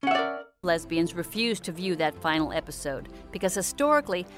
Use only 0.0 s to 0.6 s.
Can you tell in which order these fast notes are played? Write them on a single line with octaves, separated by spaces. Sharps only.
C#4 F#5 E5 D5 A#4